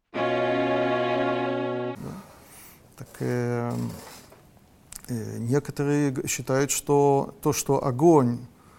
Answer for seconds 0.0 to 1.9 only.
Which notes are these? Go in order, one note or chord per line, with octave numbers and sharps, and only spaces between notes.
B2 C#4 F4 D#5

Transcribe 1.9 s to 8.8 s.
Да? Так, э, некоторые считают, что то, что огонь,